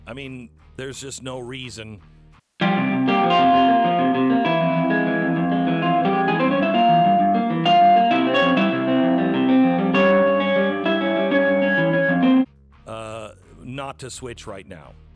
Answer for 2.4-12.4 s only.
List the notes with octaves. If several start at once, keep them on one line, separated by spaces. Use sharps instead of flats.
F3 G3 G4
C3
C3
G3 A#3 G4
F3
F4
C3
C3
A#3
F3
C3
C3
A#3
E3 E4
F2
F2
G#3
E3
F2
F2
G#3
E3
F2 F4
F2
G3 G4
G#3
E3 G#3 G#4
C4 C5
G2
C#4 C#5
G2 E4 E5
A#3 F4 F5
E3
G2
G2
A#3
E3
G2 F4 F5
G2
A#3
C3 E4 E5
C4
C#4 C#5
F2
G3 E4 E5
C3
C4
F2
G3
C3
C4
F2
G3
G3 C#4 C#5
G2
G2
C#4
G3
G2
G2 E4 E5
C#4
G3
G2 C#4 C#5
G2
C#4
E3
C#4
F2
A#3 C4 C5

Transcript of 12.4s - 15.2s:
uh, not to switch right now.